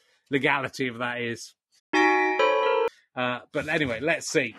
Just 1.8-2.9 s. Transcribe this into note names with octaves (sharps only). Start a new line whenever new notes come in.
D#4 F#4 G#5 A#6 B6 D7
A4 C5 C#5 B5
A4 A#4